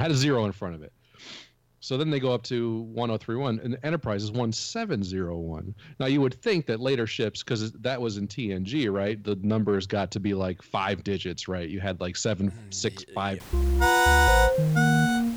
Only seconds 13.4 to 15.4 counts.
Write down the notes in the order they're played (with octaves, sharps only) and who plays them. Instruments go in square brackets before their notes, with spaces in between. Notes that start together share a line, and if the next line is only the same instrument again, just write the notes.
[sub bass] C2 [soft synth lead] F4
[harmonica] B4 F#5 A#5
[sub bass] D2
[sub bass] A1 [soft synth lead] C5
[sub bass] D#3
[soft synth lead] A#3 [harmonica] F#5